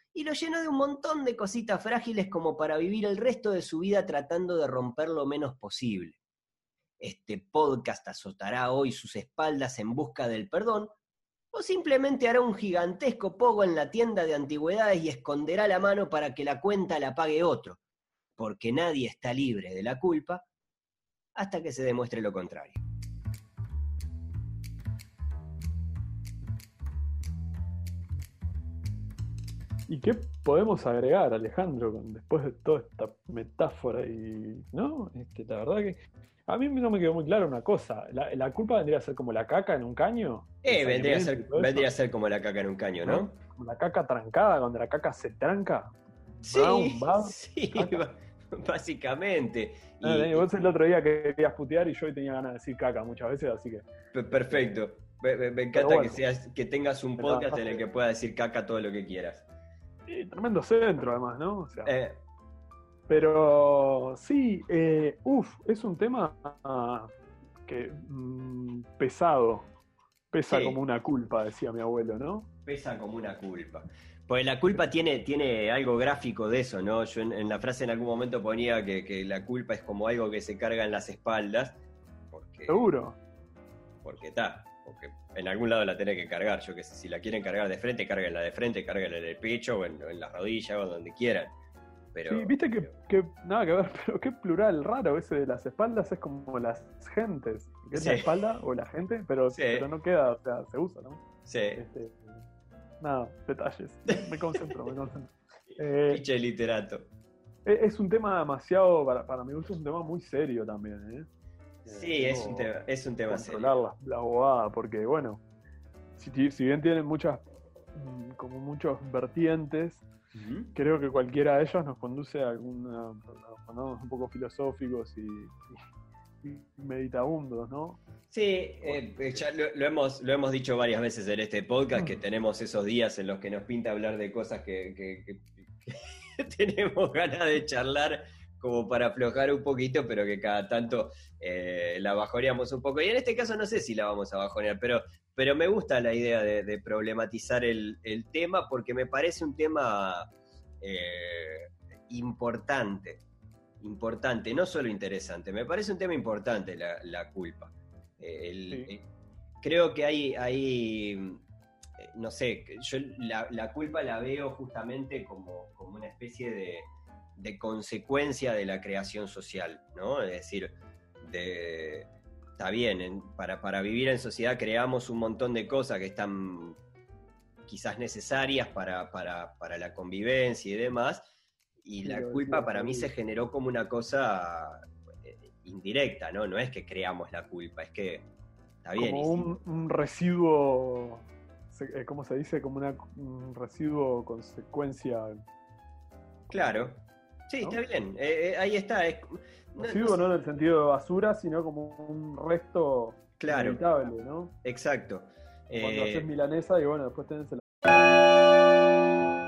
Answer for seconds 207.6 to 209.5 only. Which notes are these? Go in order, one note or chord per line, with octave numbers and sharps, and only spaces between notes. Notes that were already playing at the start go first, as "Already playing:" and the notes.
F2 D5 E5 G#5 F#6 D#7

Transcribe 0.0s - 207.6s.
y lo llenó de un montón de cositas frágiles como para vivir el resto de su vida tratando de romper lo menos posible este podcast azotará hoy sus espaldas en busca del perdón, o simplemente hará un gigantesco pogo en la tienda de antigüedades y esconderá la mano para que la cuenta la pague otro, porque nadie está libre de la culpa hasta que se demuestre lo contrario. ¿Y qué podemos agregar, Alejandro, después de toda esta metáfora? Y, ¿no? Este, la verdad que a mí no me quedó muy claro una cosa. ¿La, culpa vendría a ser como la caca en un caño? Eh, vendría a, ser, vendría a ser como la caca en un caño, ¿no? Como la caca trancada, cuando la caca se tranca. Sí, sí básicamente. Y, vos el otro día querías putear y yo hoy tenía ganas de decir caca muchas veces, así que... Perfecto. Me, encanta que, seas, que tengas un podcast en el que puedas decir caca todo lo que quieras. Y tremendo centro, además, ¿no? Eh. Pero sí, eh, uff, es un tema que mm, pesado. Pesa como una culpa, decía mi abuelo, ¿no? Pesa como una culpa. Pues la culpa tiene, tiene algo gráfico de eso, ¿no? Yo en, la frase en algún momento ponía que, la culpa es como algo que se carga en las espaldas. Porque, Seguro. Porque está porque en algún lado la tenés que cargar. Yo que sé, si la quieren cargar de frente, carguenla de frente, carguenla en el pecho o en, en las rodillas o donde quieran. Pero, sí, viste que, nada que ver, pero qué plural raro ese de las espaldas, es como las gentes. es la espalda o la gente, pero, pero no queda, o sea, se usa, ¿no? Sí. Este, nada, detalles. Me concentro, me concentro. Eh, literato. E, es un tema demasiado, para, para mi gusto, es un tema muy serio también, ¿eh? Sí, es un tema, es un tema controlar La, la abogada, porque bueno, si, si bien tienen muchas, mm, como muchos vertientes, creo que cualquiera de ellos nos conduce a alguna, nos un poco filosóficos y, meditabundos, ¿no? Sí, eh, ya lo, hemos, lo hemos dicho varias veces en este podcast, que tenemos esos días en los que nos pinta hablar de cosas que, que tenemos ganas de charlar como para aflojar un poquito, pero que cada tanto eh, la bajoneamos un poco. Y en este caso no sé si la vamos a bajonear, pero, pero me gusta la idea de, problematizar el, tema porque me parece un tema eh, importante, importante, no solo interesante, me parece un tema importante la, culpa. Eh, creo que hay, hay no sé, yo la, culpa la veo justamente como, como una especie de de consecuencia de la creación social, ¿no? Es decir, de, está bien, para, para, vivir en sociedad creamos un montón de cosas que están quizás necesarias para, la convivencia y demás, y la culpa para mí se generó como una cosa eh, indirecta, ¿no? No es que creamos la culpa, es que está bien. Como un, un, residuo, eh, ¿cómo se dice? Como una, un residuo consecuencia. Claro, Sí, está bien. Eh, eh, ahí está. Es, no, no, en el sentido de basura, sino como un resto claro, inevitable, ¿no? Exacto. Cuando haces eh, milanesa y bueno, después tenés el